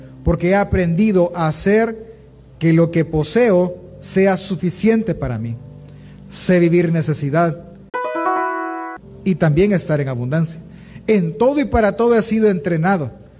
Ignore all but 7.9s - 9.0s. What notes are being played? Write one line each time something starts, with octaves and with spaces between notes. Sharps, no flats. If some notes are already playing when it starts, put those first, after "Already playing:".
B4
D#5
E4
F#4
E4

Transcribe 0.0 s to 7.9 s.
porque he aprendido a hacer que lo que poseo sea suficiente para mí. Sé vivir necesidad